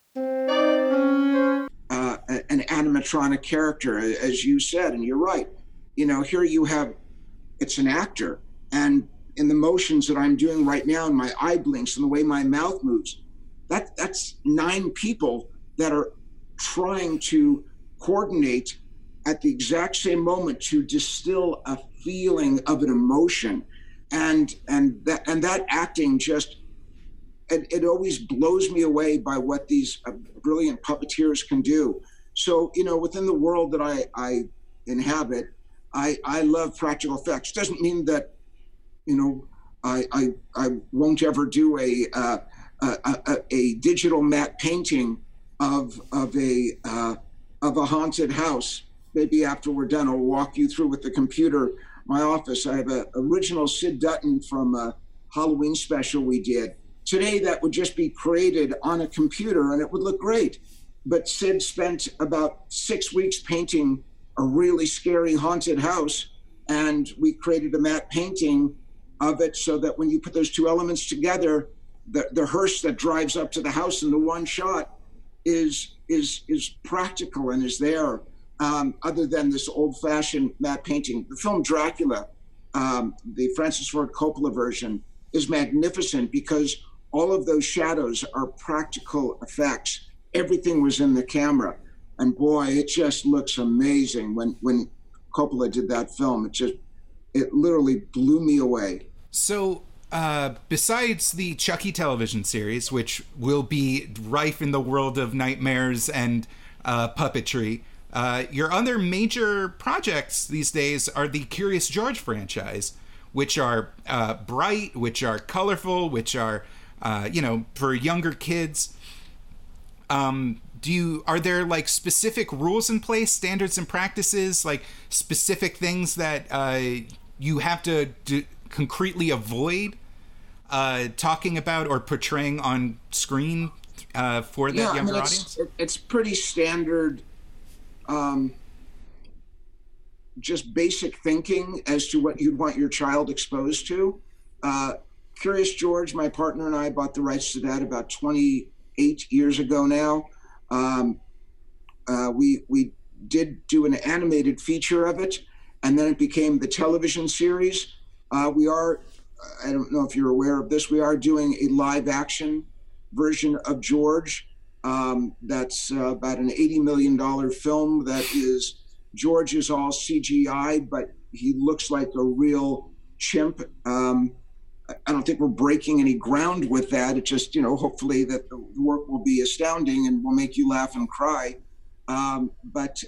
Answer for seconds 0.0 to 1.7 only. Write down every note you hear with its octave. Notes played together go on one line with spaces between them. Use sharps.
C4
D#4 D5
C#4
C5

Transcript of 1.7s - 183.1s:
uh, an animatronic character, as you said, and you're right. You know, here you have it's an actor, and in the motions that I'm doing right now, and my eye blinks, and the way my mouth moves, that that's nine people that are trying to coordinate at the exact same moment to distill a feeling of an emotion. And and that and that acting just it, it always blows me away by what these uh, brilliant puppeteers can do. So you know within the world that i i inhabit i i love practical effects doesn't mean that you know i i, I won't ever do a uh, a, a, a, digital matte painting of of a uh, of a haunted house. Maybe after we're done, I'll walk you through with the computer my office. I have an original Syd Dutton from a Halloween special we did. Today, that would just be created on a computer and it would look great. But Syd spent about six weeks painting a really scary haunted house, and we created a matte painting of it so that when you put those two elements together, the, the hearse that drives up to the house in the one shot is is is practical and is there. Um, other than this old-fashioned matte painting, the film Dracula, um, the Francis Ford Coppola version, is magnificent because all of those shadows are practical effects. Everything was in the camera, and boy, it just looks amazing when when Coppola did that film. It just it literally blew me away. So uh, besides the Chucky television series, which will be rife in the world of nightmares and uh, puppetry, uh, your other major projects these days are the Curious George franchise, which are uh, bright, which are colorful, which are, uh, you know, for younger kids. Um, do you are there like specific rules in place, standards and practices, like specific things that uh, you have to concretely avoid uh, talking about or portraying on screen uh, for that yeah, younger I mean, it's, audience? It's pretty standard, um, just basic thinking as to what you'd want your child exposed to. Uh, Curious George, my partner and I bought the rights to that about 28 years ago now. Um, uh, we we did do an animated feature of it, and then it became the television series. Uh, we are I don't know if you're aware of this. We are doing a live action version of George. Um, that's uh, about an $80 million film that is George is all CGI, but he looks like a real chimp. Um, I don't think we're breaking any ground with that. It just, you know, hopefully that the work will be astounding and will make you laugh and cry. Um, but